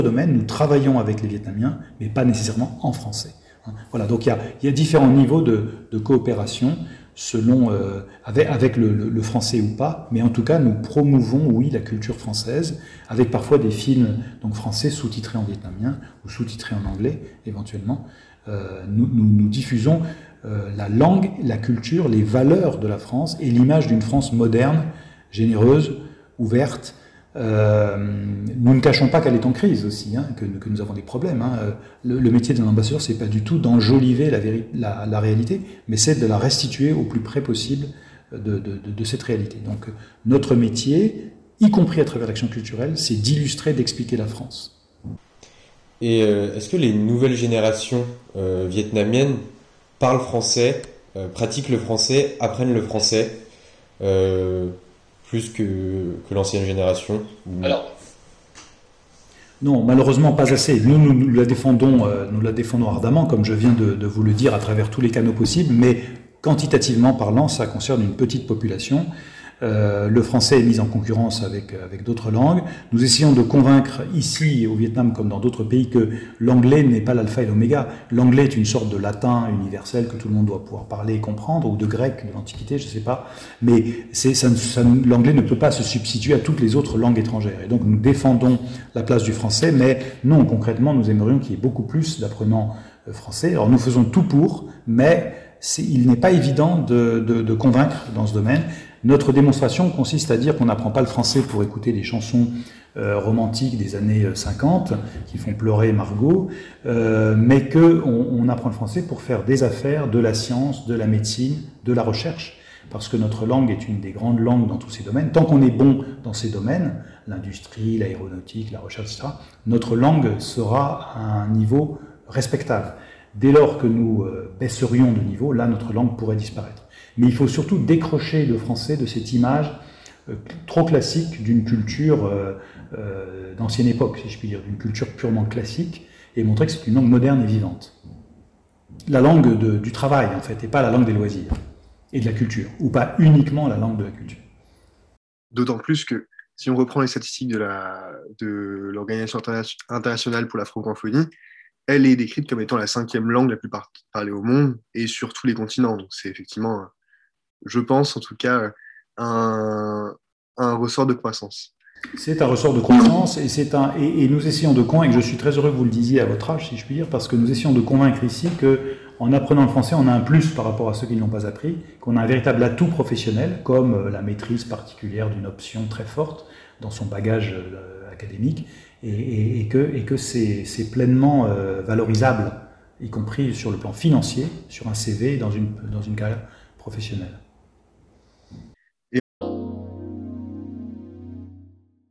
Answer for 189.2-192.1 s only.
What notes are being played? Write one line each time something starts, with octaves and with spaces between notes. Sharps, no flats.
F#2 A3 B3 C#4 D#4 F4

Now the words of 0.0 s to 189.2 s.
domaines, nous travaillons avec les Vietnamiens, mais pas nécessairement en français. Hein. Voilà, donc il y a, y a différents niveaux de, de coopération selon euh, avec, avec le, le, le, français ou pas, mais en tout cas nous promouvons oui la culture française avec parfois des films donc français sous-titrés en vietnamien ou sous-titrés en anglais éventuellement. Euh, nous, nous, nous, diffusons euh, la langue, la culture, les valeurs de la France et l'image d'une France moderne, généreuse, ouverte, euh, nous ne cachons pas qu'elle est en crise aussi, hein, que, nous avons des problèmes. Hein. Le, métier d'un ambassadeur, c'est pas du tout d'enjoliver la, la, la, réalité, mais c'est de la restituer au plus près possible de, cette réalité. Donc notre métier, y compris à travers l'action culturelle, c'est d'illustrer, d'expliquer la France. Et euh, est-ce que les nouvelles générations euh, vietnamiennes parlent français, euh, pratiquent le français, apprennent le français plus que, que l'ancienne génération Alors, non, malheureusement pas assez. Nous, nous, nous la défendons, euh, nous la défendons ardemment, comme je viens de, de, vous le dire, à travers tous les canaux possibles, mais quantitativement parlant, ça concerne une petite population. Euh, le français est mis en concurrence avec, avec d'autres langues. Nous essayons de convaincre ici, au Vietnam, comme dans d'autres pays, que l'anglais n'est pas l'alpha et l'oméga. L'anglais est une sorte de latin universel que tout le monde doit pouvoir parler et comprendre, ou de grec de l'Antiquité, je ne sais pas. Mais ça, ça, l'anglais ne peut pas se substituer à toutes les autres langues étrangères. Et donc nous défendons la place du français, mais non, concrètement, nous aimerions qu'il y ait beaucoup plus d'apprenants euh, français. Alors nous faisons tout pour, mais il n'est pas évident de, de, de convaincre dans ce domaine. Notre démonstration consiste à dire qu'on n'apprend pas le français pour écouter des chansons euh, romantiques des années 50 qui font pleurer Margot, euh, mais que on, apprend le français pour faire des affaires, de la science, de la médecine, de la recherche, parce que notre langue est une des grandes langues dans tous ces domaines. Tant qu'on est bon dans ces domaines, l'industrie, l'aéronautique, la recherche, etc., notre langue sera à un niveau respectable. Dès lors que nous euh, baisserions de niveau, là, notre langue pourrait disparaître. Mais il faut surtout décrocher le français de cette image euh, trop classique d'une culture euh, euh, d'ancienne époque, si je puis dire, d'une culture purement classique, et montrer que c'est une langue moderne et vivante. La langue du travail, en fait, et pas la langue des loisirs et de la culture, ou pas uniquement la langue de la culture. D'autant plus que si on reprend les statistiques de l'Organisation internationale pour la francophonie, elle est décrite comme étant la cinquième langue la plus parlée au monde et sur tous les continents. Donc c'est effectivement je pense en tout cas, un, un ressort de croissance. C'est un ressort de croissance et, c'est un, et, nous essayons de convaincre, je suis très heureux que vous le disiez à votre âge, si je puis dire, parce que nous essayons de convaincre ici que en apprenant le français, on a un plus par rapport à ceux qui ne l'ont pas appris, qu'on a un véritable atout professionnel, comme la maîtrise particulière d'une option très forte dans son bagage euh, académique, et, que, et que c'est, c'est pleinement euh, valorisable, y compris sur le plan financier, sur un CV, dans une, dans une carrière professionnelle. Et